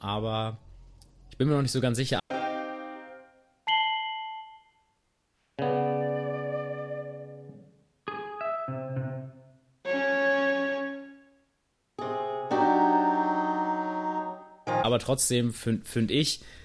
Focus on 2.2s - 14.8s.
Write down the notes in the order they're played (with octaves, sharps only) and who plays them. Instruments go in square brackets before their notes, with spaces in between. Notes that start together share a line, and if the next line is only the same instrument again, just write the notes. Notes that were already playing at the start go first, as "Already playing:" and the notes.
[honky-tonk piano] C4 F5 G5 [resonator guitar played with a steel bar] D#4 G4
[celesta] A5 C7 F#7 G7
[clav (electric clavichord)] C#3 B3 [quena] D5
[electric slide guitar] G#4
E5
C3
C3
[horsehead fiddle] C#4 C#5
[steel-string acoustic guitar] C3 G#4
[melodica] F#3 D#4 [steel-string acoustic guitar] D4 F#4 G4
[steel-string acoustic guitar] D#3 F3 A#5 [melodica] G#5